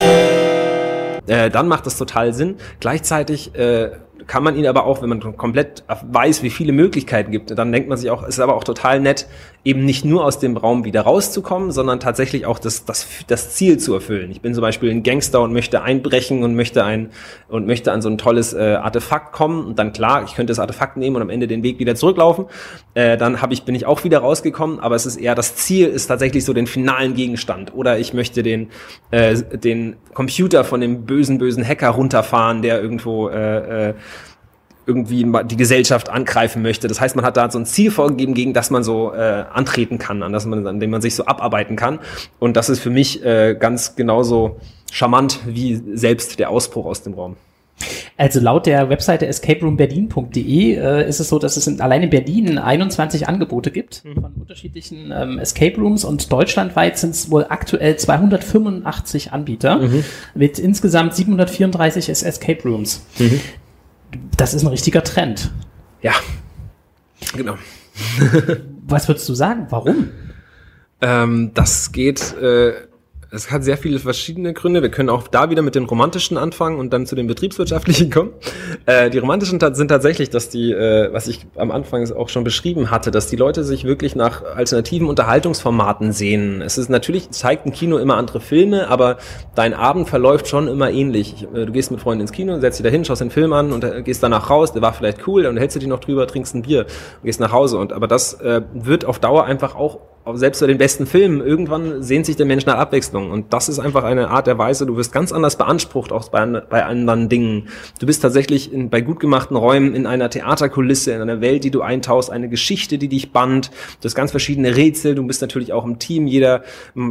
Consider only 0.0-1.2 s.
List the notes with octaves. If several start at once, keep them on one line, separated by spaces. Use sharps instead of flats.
C3 E3 F3 D#4 G4